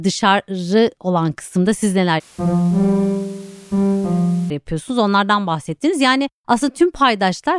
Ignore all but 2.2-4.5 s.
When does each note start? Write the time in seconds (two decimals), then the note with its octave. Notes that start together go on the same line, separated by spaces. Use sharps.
2.39 F3
2.73 G3
3.72 G3
4.04 F3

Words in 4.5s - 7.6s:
yapıyorsunuz onlardan bahsettiniz. Yani aslında tüm paydaşlar